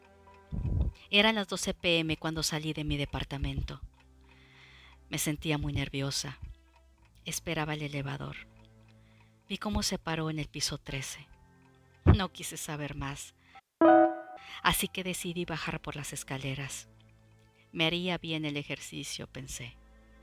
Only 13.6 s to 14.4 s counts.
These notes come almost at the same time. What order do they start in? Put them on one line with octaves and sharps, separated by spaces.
E4 D#5 F#5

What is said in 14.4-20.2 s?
así que decidí bajar por las escaleras. Me haría bien el ejercicio, pensé.